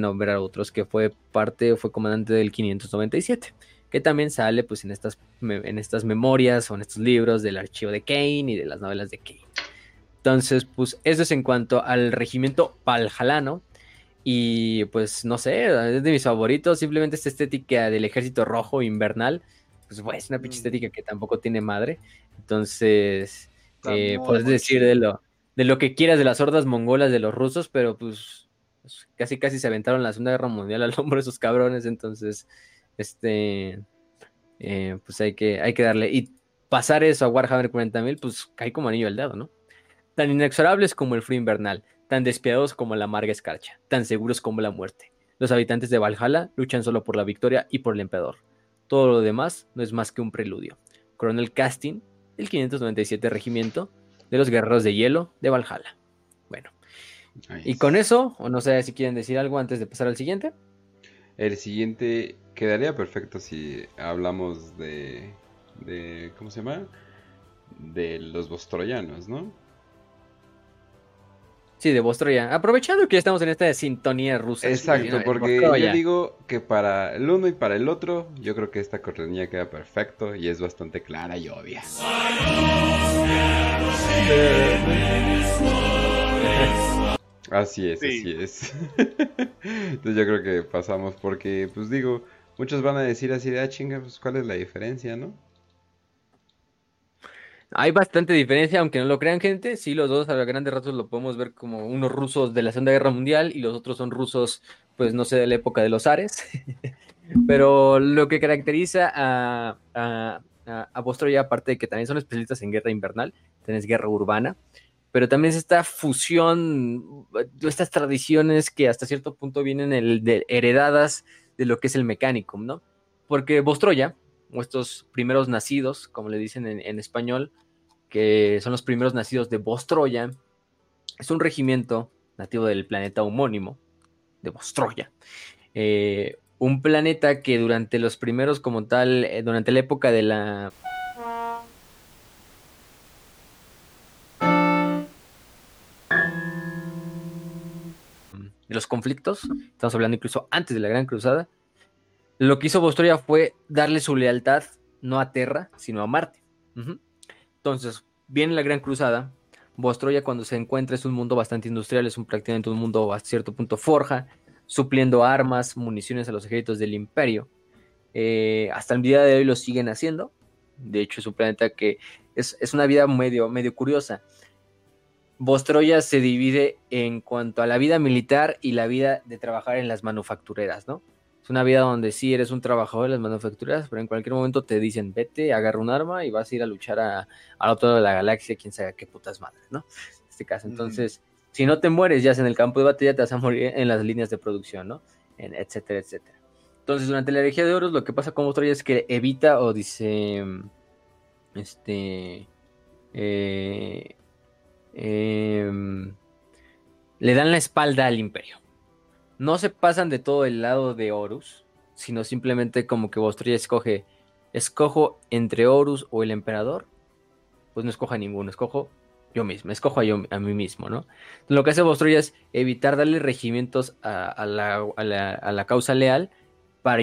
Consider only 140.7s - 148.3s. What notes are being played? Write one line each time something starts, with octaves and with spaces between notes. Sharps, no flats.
F#5
A#3
F3 D4 A4
E3 F3 G#6 A6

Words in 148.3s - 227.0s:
de, los conflictos, estamos hablando incluso antes de la Gran Cruzada, lo que hizo Bostroya fue darle su lealtad no a Terra, sino a Marte. Entonces, viene la Gran Cruzada, Bostroya cuando se encuentra es un mundo bastante industrial, es un, prácticamente un mundo a cierto punto forja, supliendo armas, municiones a los ejércitos del imperio. Eh, hasta el día de hoy lo siguen haciendo. De hecho, es un planeta que es, una vida medio, medio curiosa. Bostroya se divide en cuanto a la vida militar y la vida de trabajar en las manufactureras, ¿no? Es una vida donde sí eres un trabajador de las manufactureras, pero en cualquier momento te dicen, vete, agarra un arma y vas a ir a luchar a, al otro lado de la galaxia, quién sabe qué putas madres, ¿no? En este caso, entonces, si no te mueres ya en el campo de batalla, te vas a morir en las líneas de producción, ¿no? En, etcétera, etcétera. Entonces, durante la herejía de Horus, lo que pasa con Bostroya es que evita o dice, este, eh, Em, le dan la espalda al imperio. No se pasan de todo el lado de Horus, sino simplemente como que Bostroya escoge, escojo entre Horus o el emperador, pues no escoja ninguno, escojo yo mismo, escojo a, yo, a mí mismo, ¿no? Lo que hace Bostroya es evitar darle regimientos a, la, causa leal para